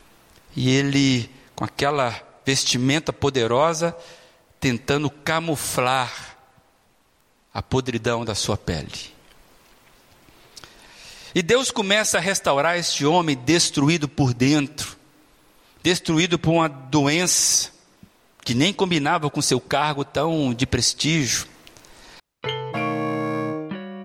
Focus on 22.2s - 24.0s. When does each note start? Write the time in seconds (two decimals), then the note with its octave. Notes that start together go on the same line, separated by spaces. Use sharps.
22.44 C3 A4 B4 C7 G7
22.74 B2 D#3 A3 C#5 F5 C#6 D7
23.71 G3 F#4 C#5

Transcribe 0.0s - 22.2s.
e ele com aquela vestimenta poderosa, tentando camuflar a podridão da sua pele. E Deus começa a restaurar este homem destruído por dentro, destruído por uma doença que nem combinava com seu cargo tão de prestígio.